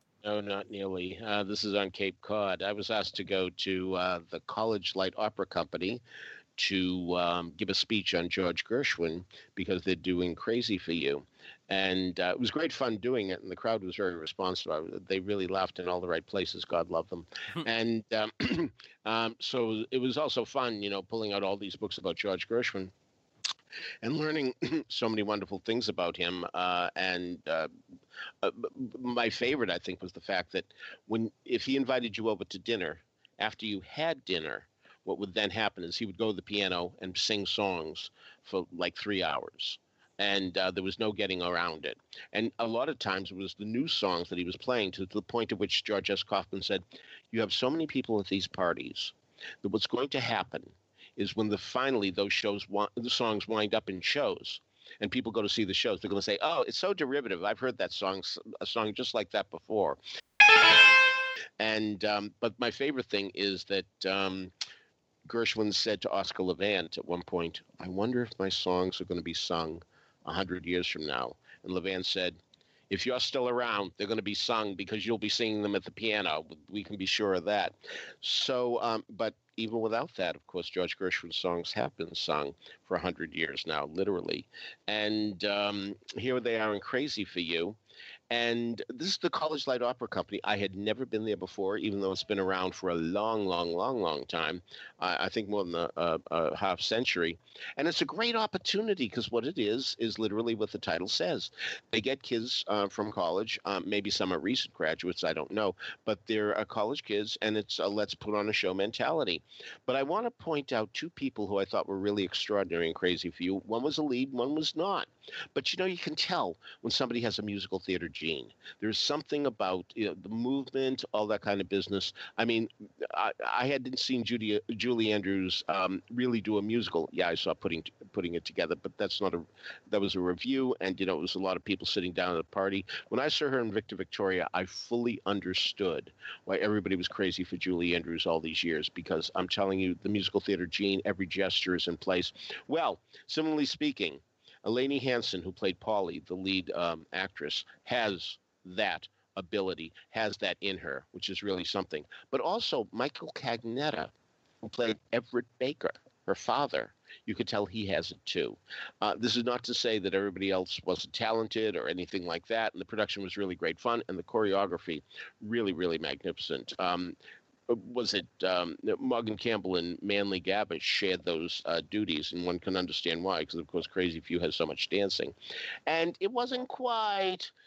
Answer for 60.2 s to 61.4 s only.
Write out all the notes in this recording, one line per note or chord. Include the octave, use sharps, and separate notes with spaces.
G#5
A4
F5
E4
C5